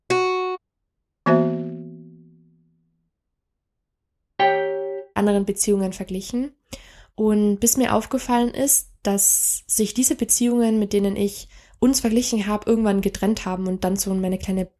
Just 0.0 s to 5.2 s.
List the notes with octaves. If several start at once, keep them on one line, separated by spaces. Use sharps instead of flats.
F#4
E3 A#3 B3 F#4 C5 E5
G4 C#5 G5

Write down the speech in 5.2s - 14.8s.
anderen Beziehungen verglichen. Und bis mir aufgefallen ist, dass sich diese Beziehungen, mit denen ich uns verglichen habe, irgendwann getrennt haben und dann so meine kleine